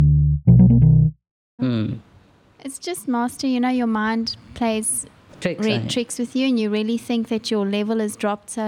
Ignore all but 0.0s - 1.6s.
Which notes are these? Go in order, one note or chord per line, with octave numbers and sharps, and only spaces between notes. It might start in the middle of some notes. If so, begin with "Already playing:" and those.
Already playing: D2 D3
B1 B2 F3
F#3
A#3
D#3